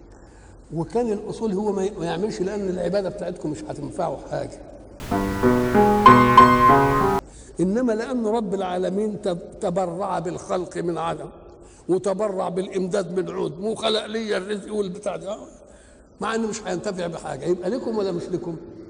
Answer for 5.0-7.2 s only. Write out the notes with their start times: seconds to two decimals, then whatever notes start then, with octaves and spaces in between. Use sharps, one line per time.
5.11 G2
5.43 B2
5.74 G#3
6.06 B2 C6
6.37 B2 C6
6.69 C#3
7.01 G3